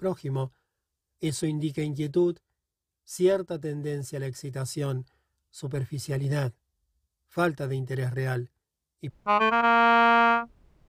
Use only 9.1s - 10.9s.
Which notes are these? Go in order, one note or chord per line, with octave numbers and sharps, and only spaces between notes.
G#3
A3
A#3
A#3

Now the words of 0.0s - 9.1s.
prójimo. Eso indica inquietud, cierta tendencia a la excitación, superficialidad, falta de interés real y